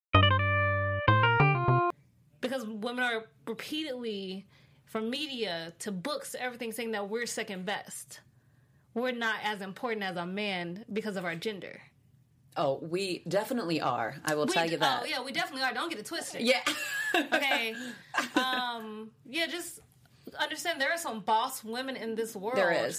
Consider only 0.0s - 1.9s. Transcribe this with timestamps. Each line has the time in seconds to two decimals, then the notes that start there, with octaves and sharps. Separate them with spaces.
0.14 G2 D#5
0.23 D5
0.31 C5
0.39 D5
1.08 A2 C5
1.23 A#2 A#4
1.40 D3 G4
1.54 C3 F4
1.68 C3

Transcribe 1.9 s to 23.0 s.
Because women are repeatedly from media to books to everything saying that we're second best. We're not as important as a man because of our gender Oh, we definitely are. I will we, tell you that. oh yeah we definitely are don't get it twisted yeah. okay um yeah just understand there are some boss women in this world there is.